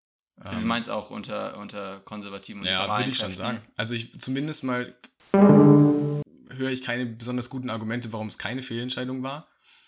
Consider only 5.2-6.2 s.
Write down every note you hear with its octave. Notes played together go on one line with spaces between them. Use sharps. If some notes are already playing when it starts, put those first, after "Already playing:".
G3
G#3
D3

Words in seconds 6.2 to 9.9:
höre ich keine besonders guten Argumente, warum es keine Fehlentscheidung war.